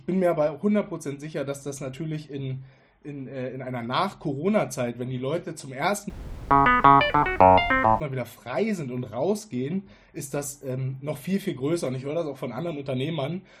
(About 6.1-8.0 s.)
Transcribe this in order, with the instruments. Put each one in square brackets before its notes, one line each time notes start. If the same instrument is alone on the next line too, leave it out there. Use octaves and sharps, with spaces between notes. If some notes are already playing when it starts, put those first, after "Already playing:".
[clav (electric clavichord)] C#3
B3
C#3
D5
D3
F#4
F#2
F5
C4
A2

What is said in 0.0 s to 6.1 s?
bin mir aber 100% sicher, dass das natürlich in, in, äh, in einer Nach-Corona-Zeit, wenn die Leute zum ersten